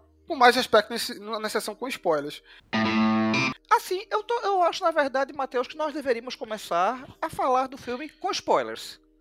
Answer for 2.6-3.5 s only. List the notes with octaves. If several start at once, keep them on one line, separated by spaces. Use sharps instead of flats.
A2
A2
C3